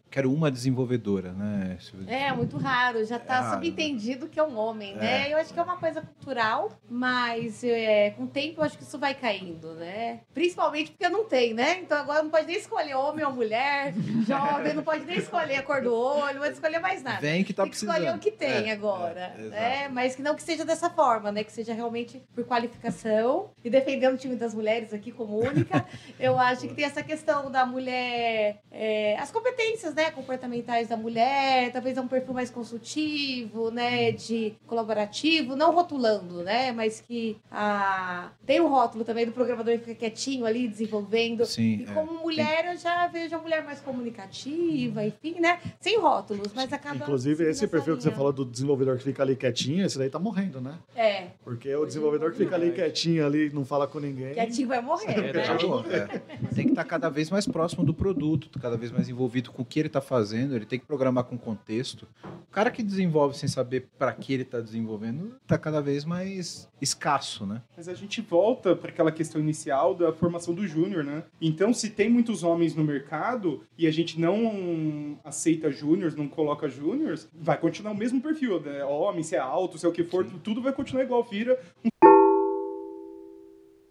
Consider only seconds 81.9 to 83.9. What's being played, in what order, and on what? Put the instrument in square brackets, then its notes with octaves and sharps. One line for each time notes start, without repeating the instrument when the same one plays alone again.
[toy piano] E4 G4 B4 A5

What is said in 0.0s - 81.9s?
Quero uma desenvolvedora, né? É, muito raro. Já tá É subentendido que é um homem, né? Eu acho que é uma coisa cultural, mas é, com o tempo eu acho que isso vai caindo, né? Principalmente porque não tem, né? Então agora não pode nem escolher homem ou mulher, jovem, não pode nem escolher a cor do olho, não pode escolher mais nada. Vem que tá tem que escolher precisando. o que tem É, agora, é, né? Mas que não que seja dessa forma, né? Que seja realmente por qualificação e defendendo o time das mulheres aqui como única. eu acho que tem essa questão da mulher, é, as competências, né? Comportamentais da mulher, talvez é um perfil mais consultivo, né? De colaborativo, não rotulando, né? Mas que ah, tem o rótulo também do programador que fica quietinho ali desenvolvendo. Sim, E é. como mulher, eu já vejo a mulher mais comunicativa, enfim, né? Sem rótulos, mas acaba. Inclusive, esse perfil que você linha. falou do desenvolvedor que fica ali quietinho, esse daí tá morrendo, né? É, Porque o desenvolvedor que fica ali quietinho ali, não fala com ninguém. quietinho vai morrer, né? É. Tem que estar cada vez mais próximo do produto, cada vez mais envolvido com o que ele está fazendo, ele tem que programar com contexto. O cara que desenvolve sem saber para que ele está desenvolvendo está cada vez mais escasso, né? Mas a gente volta para aquela questão inicial da formação do júnior, né? Então, se tem muitos homens no mercado e a gente não aceita júniors, não coloca júniors, vai continuar o mesmo perfil, né? Homem, se é alto, se é o que for, tudo vai continuar igual, vira um